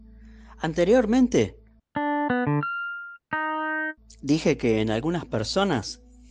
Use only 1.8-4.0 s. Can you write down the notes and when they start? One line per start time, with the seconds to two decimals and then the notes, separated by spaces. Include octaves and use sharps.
1.96 D4
2.30 B3
2.47 D3
2.63 F6
3.33 D#4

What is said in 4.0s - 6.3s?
dije que en algunas personas